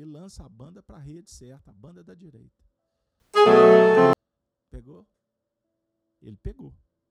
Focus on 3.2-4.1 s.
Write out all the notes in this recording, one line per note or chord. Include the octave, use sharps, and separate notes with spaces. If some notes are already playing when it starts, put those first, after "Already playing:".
G#4
B2 F#3 A3 A4
C#3 F3 A3 C4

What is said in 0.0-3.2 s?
lança a banda para a rede certa, a banda da direita.